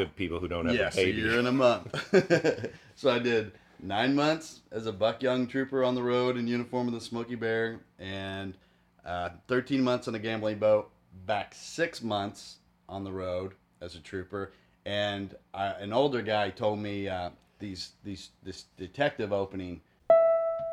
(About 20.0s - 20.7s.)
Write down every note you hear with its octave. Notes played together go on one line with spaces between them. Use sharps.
E5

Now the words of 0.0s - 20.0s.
to people who don't have Yes, a a year and a month. so I did nine months as a buck young trooper on the road in uniform of the Smokey Bear, and uh, 13 months on a gambling boat. Back six months on the road as a trooper, and uh, an older guy told me uh, these these this detective opening,